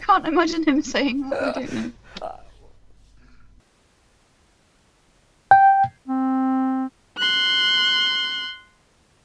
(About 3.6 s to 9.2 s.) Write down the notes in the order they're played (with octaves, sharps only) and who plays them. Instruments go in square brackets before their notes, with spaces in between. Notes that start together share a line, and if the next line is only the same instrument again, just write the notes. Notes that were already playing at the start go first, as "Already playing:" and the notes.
[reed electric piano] G5
[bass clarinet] C4
[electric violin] C6 F#6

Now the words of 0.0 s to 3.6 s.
can't imagine him saying that. I don't know.